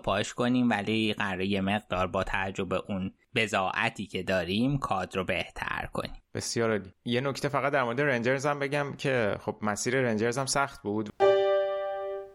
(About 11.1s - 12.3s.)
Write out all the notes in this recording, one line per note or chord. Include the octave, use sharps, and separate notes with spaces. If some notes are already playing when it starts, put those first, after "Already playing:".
G4 D5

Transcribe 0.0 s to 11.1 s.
پاش کنیم ولی قرار یه مقدار با تجربه اون بزاعتی که داریم کادر رو بهتر کنیم. بسیار عالی. یه نکته فقط در مورد رنجرز هم بگم که خب مسیر رنجرز هم سخت بود